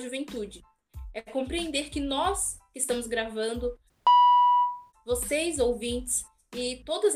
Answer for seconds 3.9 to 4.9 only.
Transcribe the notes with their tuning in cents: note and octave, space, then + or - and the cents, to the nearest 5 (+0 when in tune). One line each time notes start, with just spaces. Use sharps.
B5 -15